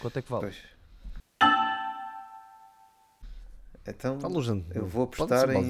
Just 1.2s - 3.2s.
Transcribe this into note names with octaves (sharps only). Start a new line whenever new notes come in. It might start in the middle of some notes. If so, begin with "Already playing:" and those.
G5 A5 E6 A6 F#7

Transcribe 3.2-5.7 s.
Então, Fala, gente. eu vou apostar em.